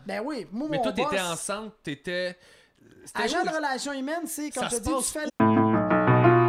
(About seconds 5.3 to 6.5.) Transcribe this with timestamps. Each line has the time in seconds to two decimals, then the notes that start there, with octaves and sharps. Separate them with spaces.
5.40 A2
5.56 A2
5.73 B1
5.91 B1
6.07 B2
6.24 F4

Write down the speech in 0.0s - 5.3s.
Ben oui, moi, Mais mon toi, t'étais enceinte, t'étais. Agent de relations humaines, c'est quand Ça je te dis, tu fais où?